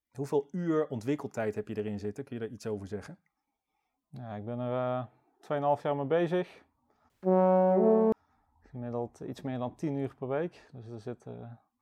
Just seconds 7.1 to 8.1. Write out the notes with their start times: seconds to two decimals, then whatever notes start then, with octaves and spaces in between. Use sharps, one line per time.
7.25 F#3
7.80 A3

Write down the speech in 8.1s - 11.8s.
Gemiddeld iets meer dan 10 uur per week. Dus er zit een